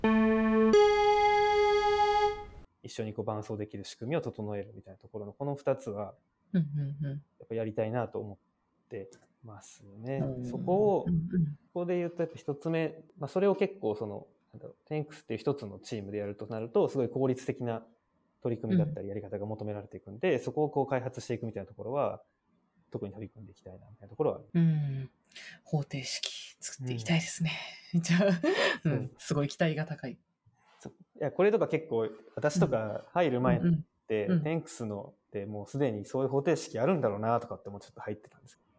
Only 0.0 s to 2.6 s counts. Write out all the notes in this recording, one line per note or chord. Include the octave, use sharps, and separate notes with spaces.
A3
G#4